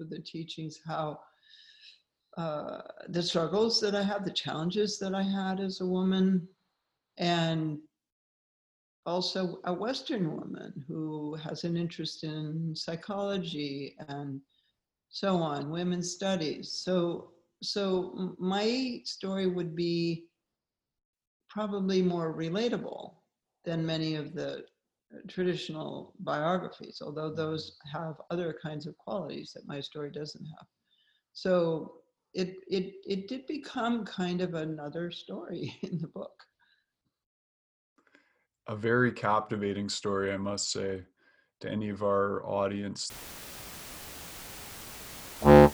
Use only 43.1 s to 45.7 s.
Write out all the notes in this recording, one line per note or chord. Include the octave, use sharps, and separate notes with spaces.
D2